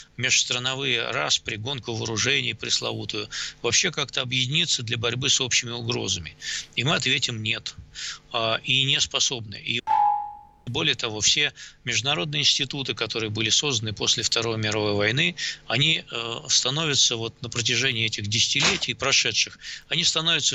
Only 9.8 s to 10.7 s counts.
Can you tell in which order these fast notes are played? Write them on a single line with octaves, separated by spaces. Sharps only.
A5 G#5 B5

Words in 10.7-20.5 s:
более того, все международные институты, которые были созданы после Второй мировой войны, они э, становятся вот на протяжении этих десятилетий прошедших, они становятся